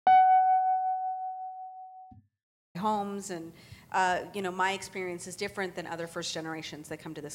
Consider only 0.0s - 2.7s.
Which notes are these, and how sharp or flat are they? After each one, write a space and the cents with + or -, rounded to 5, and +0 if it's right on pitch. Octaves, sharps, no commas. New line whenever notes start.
F#5 +20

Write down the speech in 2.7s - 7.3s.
homes. And uh, you know, my experience is different than other first generations that come to this